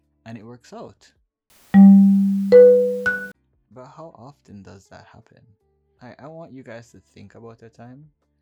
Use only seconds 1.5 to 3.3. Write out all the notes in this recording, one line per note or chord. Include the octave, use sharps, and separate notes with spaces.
G3
B4
F#6